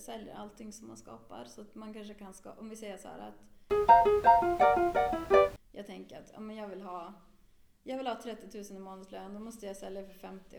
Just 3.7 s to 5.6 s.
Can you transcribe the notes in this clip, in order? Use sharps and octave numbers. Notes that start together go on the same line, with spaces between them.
G#4
C5 F5 A#5
G#4
C5 F5 A#5
F4
A#4 D5 F#5
F4
A#4 D5 F#5
E4
G4 B4 D5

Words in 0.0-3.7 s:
säljer allting som man skapar. Så man kanske kan skapa, om vi säger så här att